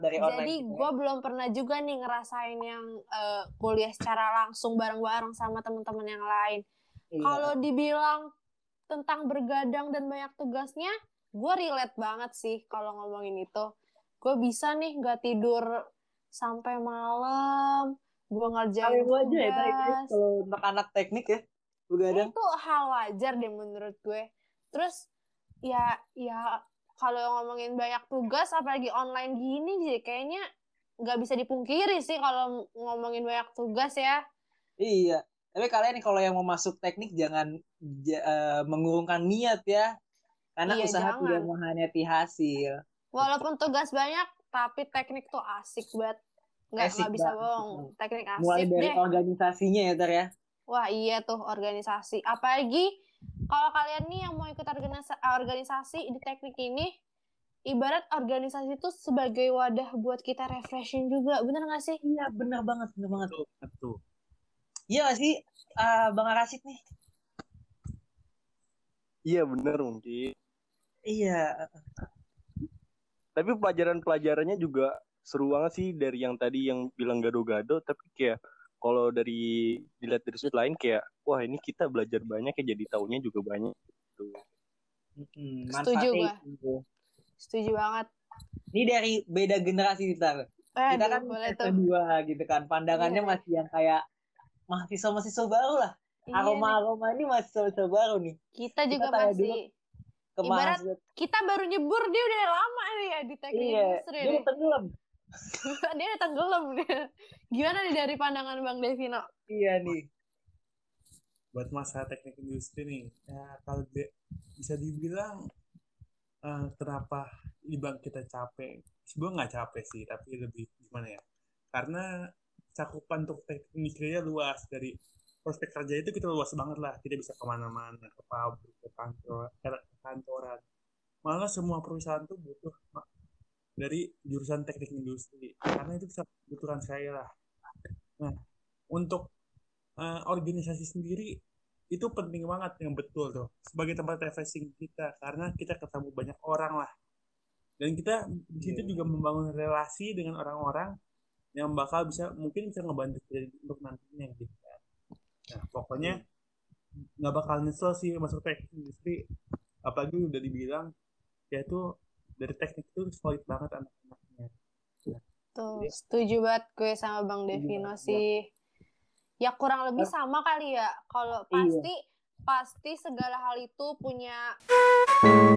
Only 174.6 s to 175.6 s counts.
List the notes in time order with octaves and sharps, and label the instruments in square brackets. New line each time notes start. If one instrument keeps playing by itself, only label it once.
[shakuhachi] B4
C#6
[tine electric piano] A2 G#3 B6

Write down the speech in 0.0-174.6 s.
dari online. Jadi gue belum pernah juga nih ngerasain yang eh, kuliah secara langsung bareng-bareng sama teman-teman yang lain. Iya. Kalau dibilang tentang bergadang dan banyak tugasnya, gue relate banget sih kalau ngomongin itu. Gue bisa nih nggak tidur sampai malam, gue ngerjain Kalian lu aja ya, tugas. kalau untuk anak teknik ya, begadang. Itu hal wajar deh menurut gue. Terus ya ya kalau ngomongin banyak tugas apalagi online gini jadi kayaknya nggak bisa dipungkiri sih kalau ngomongin banyak tugas ya. Iya. Tapi kalian nih kalau yang mau masuk teknik jangan ja- eh, mengurungkan niat ya. Karena Iya, usaha jangan. tidak mengkhianati hasil. Walaupun tugas banyak tapi teknik tuh asik banget. Nggak Asik nggak bisa bohong. Teknik asik Mulai dari deh. organisasinya ya, Tar ya. Wah iya tuh organisasi. Apalagi kalau kalian nih yang mau ikut organisa- organisasi di teknik ini, ibarat organisasi itu sebagai wadah buat kita refreshing juga, bener nggak sih? Iya, benar banget, benar banget. Betul. Iya gak sih, Ah, Bang Arasid nih? Iya bener mungkin. Iya. Tapi pelajaran-pelajarannya juga seru banget sih dari yang tadi yang bilang gado-gado. Tapi kayak kalau dari dilihat dari sudut lain kayak wah ini kita belajar banyak ya jadi tahunya juga banyak. Gitu. Mm-mm, Setuju gua. itu. Setuju banget. Ini dari beda generasi kita. Kita Aduh, kan boleh tuh. kedua gitu kan. Pandangannya Iya. masih yang kayak mahasiswa-mahasiswa baru lah. Iya nih, Aroma-aroma ini mahasiswa baru nih. kita juga kayak masih Ke Ibarat- mahasiswa. kita baru nyebur dia udah lama nih ya di teknik Iya, industri dia tenggelam. dia udah tenggelam dia. Gimana nih dari pandangan Bang Devino? Iya nih. buat masa teknik industri nih ya kalau de- bisa dibilang eh, kenapa dibilang kita capek sebenarnya nggak capek sih tapi lebih gimana ya karena cakupan untuk teknik industrinya luas dari prospek kerja itu kita luas banget lah kita bisa ke mana-mana ke pabrik ke kantor ke kantoran malah semua perusahaan tuh butuh dari jurusan teknik industri karena itu bisa kebutuhan saya lah nah untuk eh, organisasi sendiri itu penting banget yang betul tuh sebagai tempat refreshing kita karena kita ketemu banyak orang lah dan kita di situ Iya. juga membangun relasi dengan orang-orang yang bakal bisa mungkin bisa ngebantu kita untuk nantinya gitu kan. Nah pokoknya nggak bakal nyesel sih masuk teknik industri apalagi udah dibilang ya itu dari teknik itu solid banget anak-anaknya. Tuh, Iya. setuju banget gue sama Bang Setuju Devino banget, sih. Ya kurang lebih Eh. sama kali ya. Kalau Iya. pasti pasti segala hal itu punya